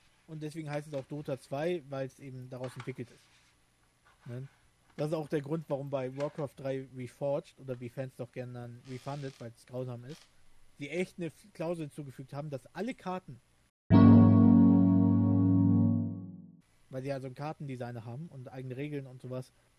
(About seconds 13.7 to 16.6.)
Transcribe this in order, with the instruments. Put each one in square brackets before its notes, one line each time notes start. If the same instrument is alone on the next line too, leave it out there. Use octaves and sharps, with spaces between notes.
[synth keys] G#2 E3 F#3 A#3 C#4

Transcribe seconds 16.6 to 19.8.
weil sie ja so einen Kartendesigner haben und eigene Regeln und sowas,